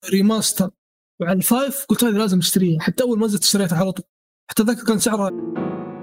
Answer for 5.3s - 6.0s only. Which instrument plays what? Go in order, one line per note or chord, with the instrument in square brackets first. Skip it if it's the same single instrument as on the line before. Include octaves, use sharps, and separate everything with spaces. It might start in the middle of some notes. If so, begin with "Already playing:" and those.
Already playing: [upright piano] F3 A3 A#3
E3
[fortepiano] G#2 D#3 F#3 B3 E4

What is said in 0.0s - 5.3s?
remaster وعلى ال five قلت هذه لازم أشتريها. حتى أول ما نزلت اشتريتها على طول. حتى ذاك كان سعرها